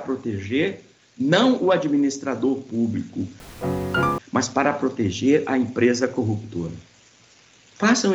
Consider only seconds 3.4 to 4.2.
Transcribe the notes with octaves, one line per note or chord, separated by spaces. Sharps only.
F#2 C#3 F#3 B3
C#3 F3 G#3 B3 F6
D6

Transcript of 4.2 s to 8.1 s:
mas para proteger a empresa corruptora. Façam